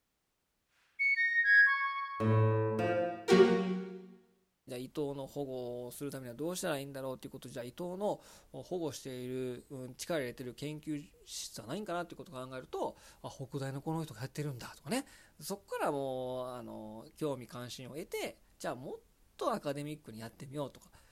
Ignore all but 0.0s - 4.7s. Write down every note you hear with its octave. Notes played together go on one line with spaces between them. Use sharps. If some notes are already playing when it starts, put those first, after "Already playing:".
C#7
A#6
G#6
C#6
A2
F3
F#3 A#3 F#4 G4 A#4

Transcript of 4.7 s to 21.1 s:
じゃあ、伊藤の保護をするためにはどうしたらいいんだろうということじゃあ、伊藤の保護している、うん、力入れてる研究室はないんかなっていうことを考えると、あ、北大のこの人がやってるんだとかね。そこからもう、あの、興味関心を得て、じゃあ、もっとアカデミックにやってみようとか。